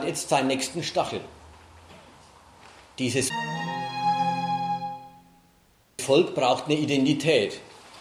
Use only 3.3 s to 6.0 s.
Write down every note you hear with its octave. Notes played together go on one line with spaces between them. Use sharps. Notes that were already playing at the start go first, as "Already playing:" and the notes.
Already playing: D#3 A#3 A#5
C3 F3 C4 G#5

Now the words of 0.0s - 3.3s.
jetzt seinen nächsten Stachel. Dieses